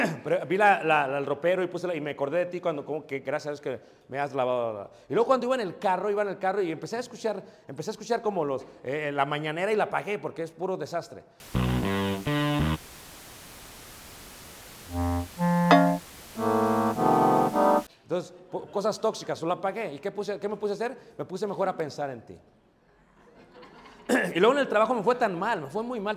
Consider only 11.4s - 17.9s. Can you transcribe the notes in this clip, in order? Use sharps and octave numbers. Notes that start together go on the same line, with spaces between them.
B1
G2
D3
D#2
F2
F3
C#4 D#5 F5
A2 A3 A#3
C3 D#3 F3 A3 B3
G3 A3 B3 D4 D#4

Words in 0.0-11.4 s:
vi la, la- la- el ropero y, puse la- y me acordé de ti cuando, como que gracias a Dios que me has lavado. la- Y luego cuando iba en el carro, iba en el carro y empecé a escuchar, empecé a escuchar como los, eh, la mañanera y la apagué porque es puro desastre.